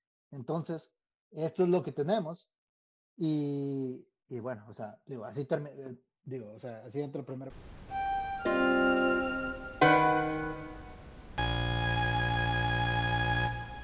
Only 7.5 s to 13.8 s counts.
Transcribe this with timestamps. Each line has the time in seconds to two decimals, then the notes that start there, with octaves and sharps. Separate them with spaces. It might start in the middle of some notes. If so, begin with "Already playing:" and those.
7.91 G5
8.45 G3 C4 F4 D#5 F6
9.81 D#3 B4 F#5
11.38 A#1 G#5 G#6